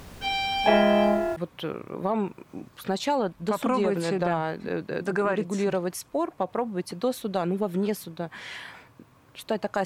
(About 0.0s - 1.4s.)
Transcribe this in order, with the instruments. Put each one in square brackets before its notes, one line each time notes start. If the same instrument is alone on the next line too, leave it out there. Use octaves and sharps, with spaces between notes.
[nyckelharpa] G5
[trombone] G#3 [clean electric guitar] F4 E5 G#5